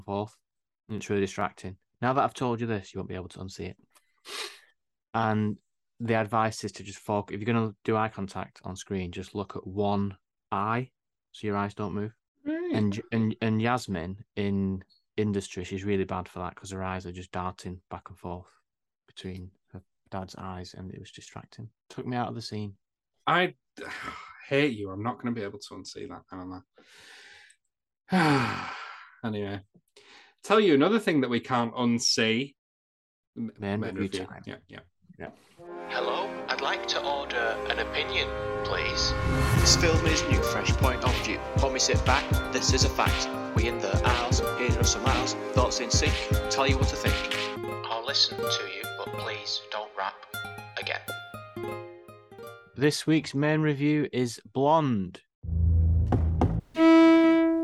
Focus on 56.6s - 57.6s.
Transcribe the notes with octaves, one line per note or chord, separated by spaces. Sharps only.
E4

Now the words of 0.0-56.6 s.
forth and it's really distracting. Now that I've told you this, you won't be able to unsee it. And the advice is to just focus if you're gonna do eye contact on screen, just look at one eye so your eyes don't move. And and and Yasmin in industry, she's really bad for that because her eyes are just darting back and forth between her dad's eyes, and it was distracting. Took me out of the scene. I hate you. I'm not going to be able to unsee that now. am anyway, tell you another thing that we can't unsee. Man main review review. time. Yeah, yeah. Hello, I'd like to order an opinion, please. This film is new, fresh point of view. When we sit back, this is a fact. We in the aisles, here are some aisles, thoughts in sync, tell you what to think. I'll listen to you, but please don't rap again. This week's main review is Blonde.